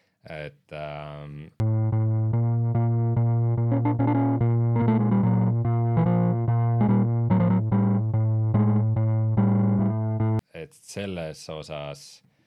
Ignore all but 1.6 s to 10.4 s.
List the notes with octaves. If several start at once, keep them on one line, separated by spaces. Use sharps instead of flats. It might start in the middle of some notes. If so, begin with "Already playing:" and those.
Already playing: A2
A2
A#2
A#2
A#2
A#2
C#4
D4
A#2 C#4
D4
C#4
A#2
A#3
A#2
A3
G#3
G3
A#2 F#3
A#2
E3
A#2 F3
A#2
G#3
A#2 G3
A2 F#3
F3
F#3
A2 G3
A2
A2 G#3
A2
A2 G3
A2
A2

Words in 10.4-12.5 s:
et selles osas